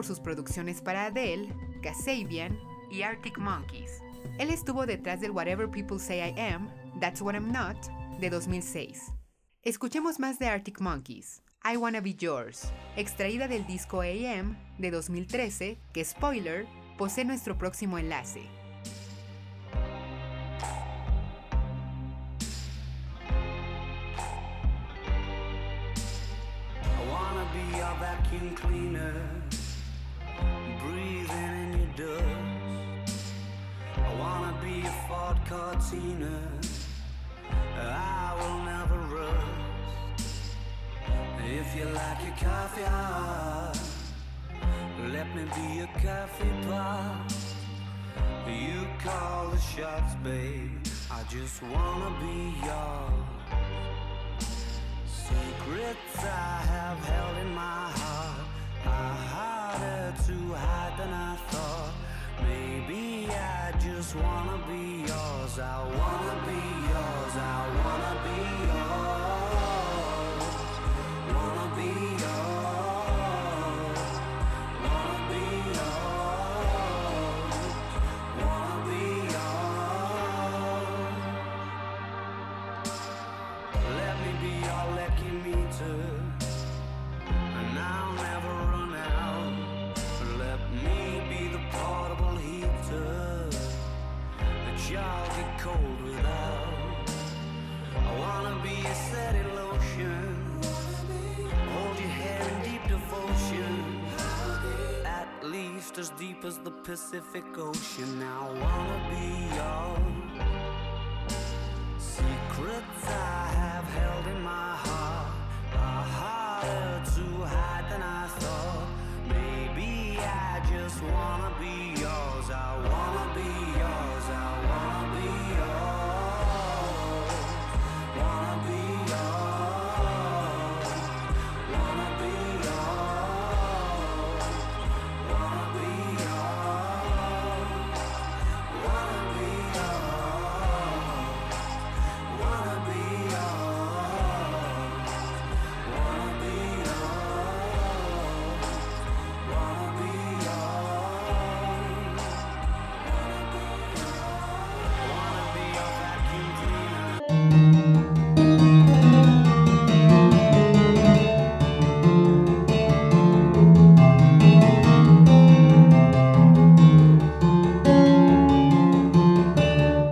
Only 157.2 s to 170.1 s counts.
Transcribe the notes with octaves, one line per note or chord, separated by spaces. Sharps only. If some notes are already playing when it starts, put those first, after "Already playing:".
Already playing: D4
D#3
D#3
D#3
D#2
D#2
D#2 D#4
D#3 D#4
D#2
C#4
C4
D#3 B3
C4
D#2 B3
D#2 A#3
D#2 A#3
D#3 A3
F3 A#3
D3 A3
D3 G#3
D2 G#3
D2 A3
G#3
D2 A3
D2
D3
D3
F3
D2
D2
D3 A3
D3
F3
D2
E2
E2
C3
D#3
E2 A3
C3 A3
D#3 A#3
E2
E2 C4
D#3
E2
C3
C3
E2
E2
D#3
D2
D2
F3
D2
F3 C#4
F3
D2
D3
F3
D2
F3
D2
D2 D4
D2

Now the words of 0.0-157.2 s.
sus producciones para Adele, Kasabian y Arctic Monkeys. Él estuvo detrás del Whatever People Say I Am, That's What I'm Not, de 2006. Escuchemos más de Arctic Monkeys. I Wanna Be Yours, extraída del disco AM de 2013, que spoiler, posee nuestro próximo enlace. Cleaner, breathing in your dust. I wanna be a Ford Cortina, I will never rust. If you like your coffee hot, let me be a coffee pot. You call the shots, babe. I just wanna be yours. Secrets I have held in my heart are harder to hide than I thought. Maybe I just wanna be yours. I wanna be yours. I wanna be yours. Deep as the Pacific Ocean. I wanna be yours. Secrets I have held in my heart are harder to hide than I thought. Maybe I just wanna be yours. I